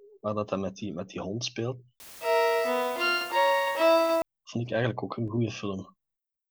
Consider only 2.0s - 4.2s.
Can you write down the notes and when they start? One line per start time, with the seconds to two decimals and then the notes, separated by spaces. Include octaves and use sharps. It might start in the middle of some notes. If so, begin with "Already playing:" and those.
2.22 A#4 E5
2.66 B3
2.98 F4 F6
3.32 C#5 A#5
3.76 E4 E5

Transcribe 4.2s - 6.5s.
vond ik eigenlijk ook een goede film.